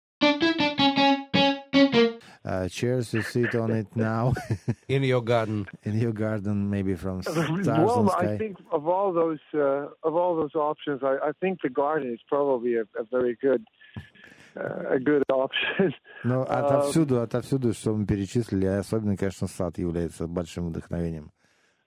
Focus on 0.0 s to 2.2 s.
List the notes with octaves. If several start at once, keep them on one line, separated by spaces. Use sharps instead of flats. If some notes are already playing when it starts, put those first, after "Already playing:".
D4
E4
D4
C#4
C#4
C#4
C#4
A#3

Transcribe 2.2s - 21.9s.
uh, chairs you sit on it now? In your garden. In your garden, maybe from stars well, and sky. I think of all those uh, of all those options, I, I think the garden is probably a, a very good a good option. Ну, Um, отовсюду, отовсюду, что мы перечислили, а особенно, конечно, сад является большим вдохновением.